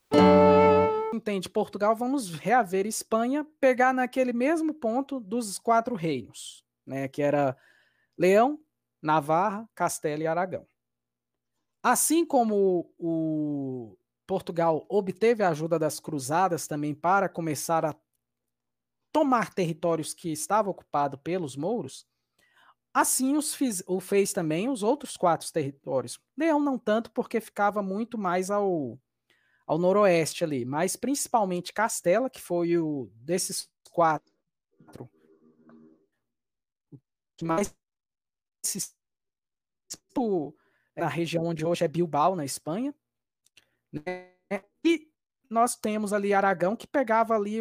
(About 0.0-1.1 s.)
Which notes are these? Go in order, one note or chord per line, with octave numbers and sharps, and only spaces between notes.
F#2 D4 A4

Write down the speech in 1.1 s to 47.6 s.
entende Portugal, vamos reaver Espanha, pegar naquele mesmo ponto dos quatro reinos, né, que era Leão, Navarra, Castela e Aragão. Assim como o Portugal obteve a ajuda das cruzadas também para começar a tomar territórios que estavam ocupados pelos mouros, assim os fiz, o fez também os outros quatro territórios. Leão não tanto, porque ficava muito mais ao, ao noroeste ali, mas principalmente Castela, que foi o desses quatro que mais na região onde hoje é Bilbao, na Espanha, né? E nós temos ali Aragão, que pegava ali